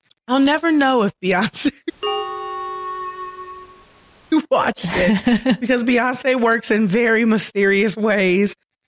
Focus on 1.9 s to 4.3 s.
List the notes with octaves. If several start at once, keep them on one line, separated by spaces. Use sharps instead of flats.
F#4 G#4 G5